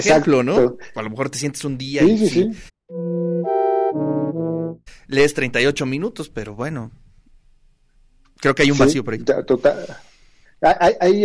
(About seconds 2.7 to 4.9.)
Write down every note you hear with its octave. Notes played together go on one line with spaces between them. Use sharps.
F3 B4
F#4 G4 A#4 E5 G5
B1 D3 C#4 D#4
A#1 E3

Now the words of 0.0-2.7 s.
ejemplo, ¿no? A lo mejor te sientes un día y sí,